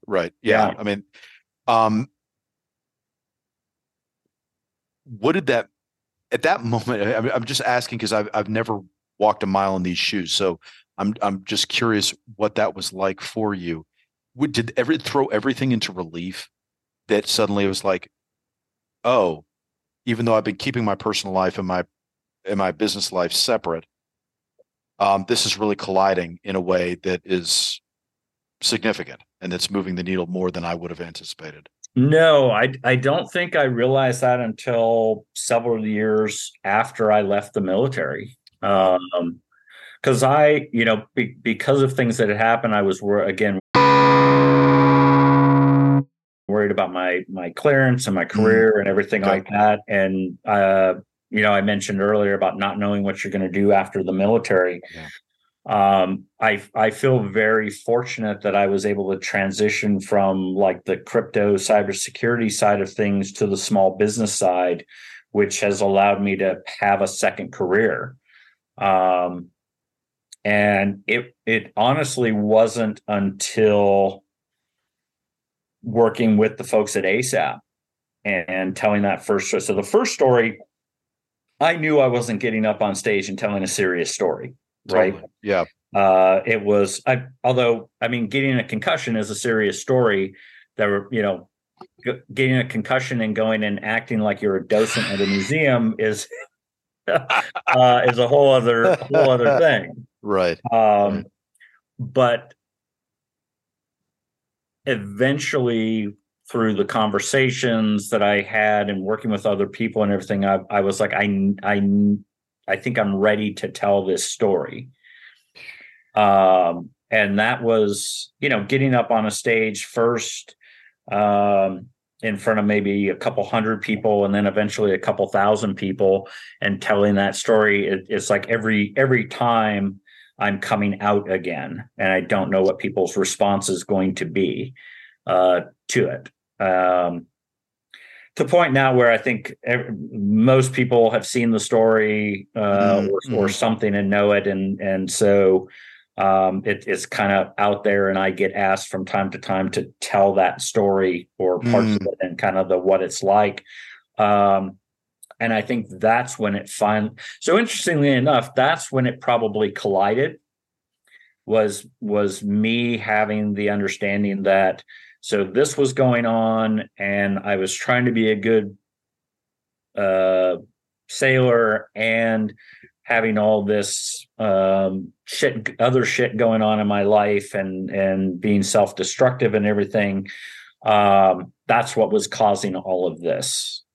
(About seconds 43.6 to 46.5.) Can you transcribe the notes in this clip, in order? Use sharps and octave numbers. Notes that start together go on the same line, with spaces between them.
C#3 B4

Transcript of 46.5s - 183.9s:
worried about my my clearance and my career and everything Okay. like that. And uh, you know, I mentioned earlier about not knowing what you're going to do after the military. Yeah. Um, I I feel very fortunate that I was able to transition from like the crypto cybersecurity side of things to the small business side, which has allowed me to have a second career. Um, and it it honestly wasn't until working with the folks at ASAP and, and telling that first story. So the first story, I knew I wasn't getting up on stage and telling a serious story, right? Yeah. Uh, it was, I, although I mean, getting a concussion is a serious story. That were, you know, g- getting a concussion and going and acting like you're a docent at a museum is uh, is a whole other whole other thing. Right. Um, But eventually, through the conversations that I had and working with other people and everything, I, I was like, I, I, I think I'm ready to tell this story. Um, and that was, you know, getting up on a stage first, um, in front of maybe a couple hundred people and then eventually a couple thousand people and telling that story. It, it's like every, every time I'm coming out again, and I don't know what people's response is going to be uh, to it. Um, to the point now where I think most people have seen the story uh, Mhm, or, or something and know it, and and so um, it, it's kind of out there. And I get asked from time to time to tell that story or parts of it and kind of the what it's like. Um, and I think that's when it finally. So interestingly enough, that's when it probably collided. Was was me having the understanding that so this was going on, and I was trying to be a good uh, sailor and having all this um, shit, other shit going on in my life, and and being self destructive and everything. Um, that's what was causing all of this.